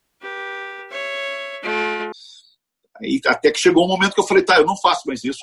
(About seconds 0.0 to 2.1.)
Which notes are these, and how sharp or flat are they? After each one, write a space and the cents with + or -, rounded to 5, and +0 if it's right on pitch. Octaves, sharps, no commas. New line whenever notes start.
G4 +0 B4 -40
C#5 +0 E5 +15
A3 -35 F4 +35